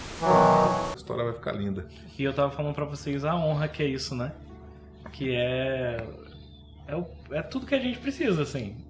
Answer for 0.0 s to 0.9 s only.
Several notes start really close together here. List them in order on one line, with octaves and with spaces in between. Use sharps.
E3 F#3 D#3 B2